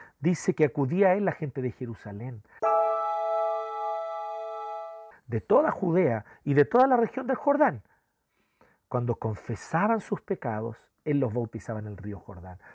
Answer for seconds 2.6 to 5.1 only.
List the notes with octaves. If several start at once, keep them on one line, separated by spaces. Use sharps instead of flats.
A4 E5 G#5 D6 E6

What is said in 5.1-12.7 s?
de toda Judea y de toda la región del Jordán cuando confesaban sus pecados, Él los bautizaba en el río Jordán.